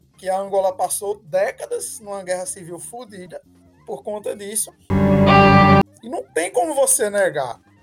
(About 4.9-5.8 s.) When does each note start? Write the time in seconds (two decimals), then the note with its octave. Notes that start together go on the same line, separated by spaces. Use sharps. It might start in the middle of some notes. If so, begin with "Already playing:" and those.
Already playing: F#2 D3 G3
5.26 G4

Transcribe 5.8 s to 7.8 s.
E não tem como você negar